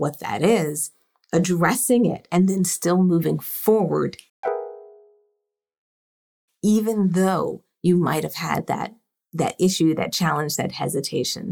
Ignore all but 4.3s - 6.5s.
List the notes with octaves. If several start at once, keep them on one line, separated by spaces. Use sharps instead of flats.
G#4 A#4 B4 E5 F#5 G5